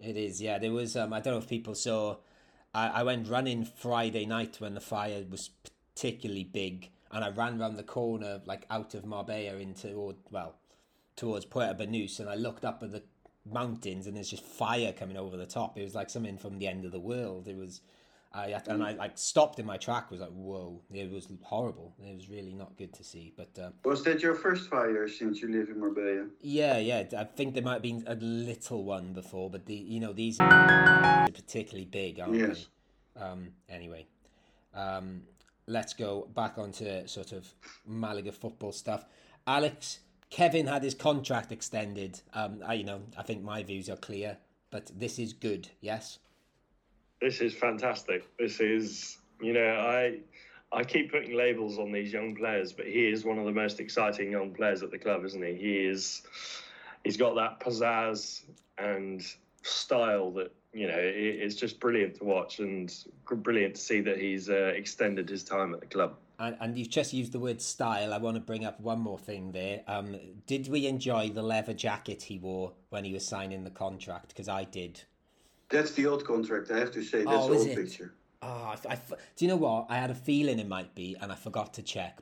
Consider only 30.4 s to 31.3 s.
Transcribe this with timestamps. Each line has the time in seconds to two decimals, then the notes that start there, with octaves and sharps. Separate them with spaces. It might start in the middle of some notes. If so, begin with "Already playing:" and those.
Already playing: E2 C#3 F#3 E6
30.51 F#6
30.69 G#6
30.86 F#6
31.04 G#5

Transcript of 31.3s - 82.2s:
are particularly big, aren't yes. they? Um, anyway, um, let's go back onto sort of Malaga football stuff. Alex, Kevin had his contract extended. Um, I, you know, I think my views are clear, but this is good. Yes. This is fantastic. This is, you know, I, I keep putting labels on these young players, but he is one of the most exciting young players at the club, isn't he? He is, he's got that pizzazz and style that you know it's just brilliant to watch and brilliant to see that he's uh, extended his time at the club. And, and you've just used the word style. I want to bring up one more thing there. Um, did we enjoy the leather jacket he wore when he was signing the contract? Because I did. That's the old contract, I have to say. That's Oh, the old it? picture. Oh, I, I, do you know what? I had a feeling it might be, and I forgot to check.